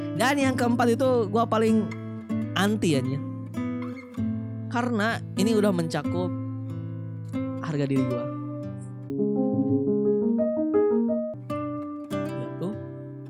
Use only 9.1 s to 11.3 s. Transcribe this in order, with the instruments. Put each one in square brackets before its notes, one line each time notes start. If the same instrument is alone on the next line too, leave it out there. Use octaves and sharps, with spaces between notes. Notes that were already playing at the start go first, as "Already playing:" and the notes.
Already playing: [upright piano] C#3
G#3
C4
C#3
C#3
G#3
G#4
A#3
D#5
D#4
G#4
A#3
D#5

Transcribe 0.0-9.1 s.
Dan yang keempat itu gua paling anti ya karena ini udah mencakup harga diri gua.